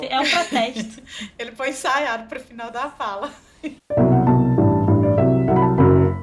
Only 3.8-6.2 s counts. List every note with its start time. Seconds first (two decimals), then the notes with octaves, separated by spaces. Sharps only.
3.90 D5
3.97 C2 B2 F#3 E5
4.12 F#5
4.27 C2 B2 F#3 A5
4.57 A1 G2 E3 G3
4.87 A1 G2 E3 G3
5.03 D5
5.17 C2 C3 F#3 E5
5.48 C2 C3 F#3 F#5
5.56 B5
5.62 A5
5.78 F#1 F#2 F#3 B5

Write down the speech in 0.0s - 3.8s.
é um protesto. Ele foi ensaiado para o final da fala.